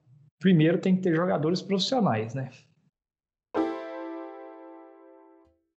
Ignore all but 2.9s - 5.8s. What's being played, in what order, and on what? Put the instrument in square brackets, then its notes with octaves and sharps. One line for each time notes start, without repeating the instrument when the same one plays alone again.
[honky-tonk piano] E4 G4 A4 C5